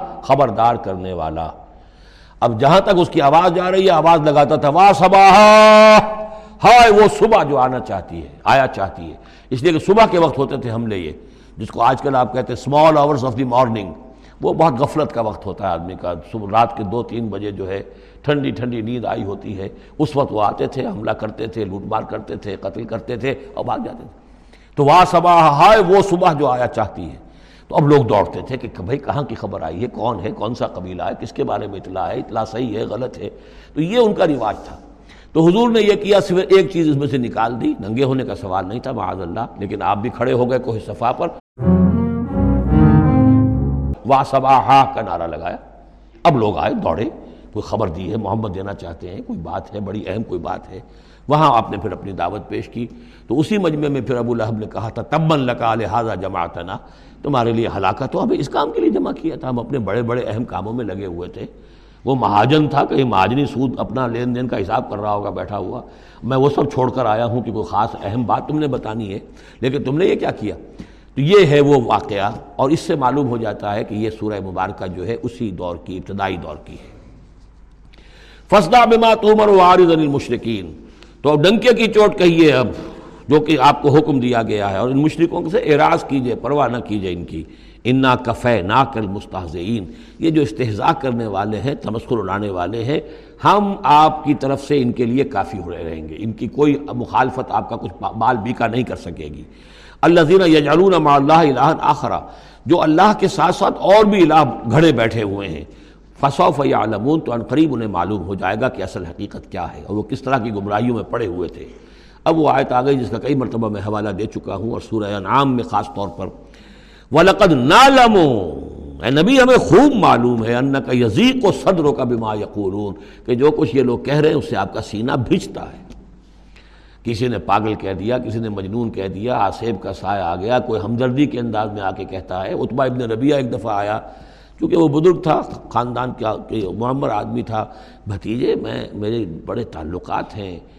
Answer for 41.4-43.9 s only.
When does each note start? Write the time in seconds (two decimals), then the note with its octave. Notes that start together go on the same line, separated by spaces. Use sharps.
41.60 F2 C3 E3 F#3
41.92 A#3
42.28 B1 F#2 B2 G3 C#4
42.68 F1 C2 A2 D3 D#3 A3
43.03 C#2 A2 C4
43.48 C#2